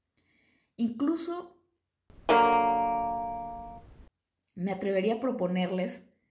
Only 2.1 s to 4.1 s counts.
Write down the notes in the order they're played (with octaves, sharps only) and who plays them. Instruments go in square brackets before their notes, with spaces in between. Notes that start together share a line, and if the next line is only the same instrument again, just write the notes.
[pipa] D3 F#3 A#3